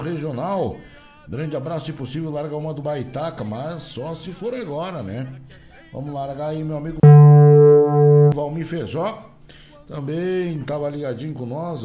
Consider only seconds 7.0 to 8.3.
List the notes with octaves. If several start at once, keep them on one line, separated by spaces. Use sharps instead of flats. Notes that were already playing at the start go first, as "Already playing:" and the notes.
D3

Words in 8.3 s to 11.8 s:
Valmir Feijó. Também estava ligadinho com nós